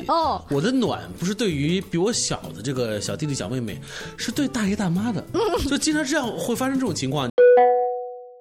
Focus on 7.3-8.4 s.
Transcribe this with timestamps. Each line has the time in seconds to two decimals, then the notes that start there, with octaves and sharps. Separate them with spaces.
7.38 B4
7.57 F#5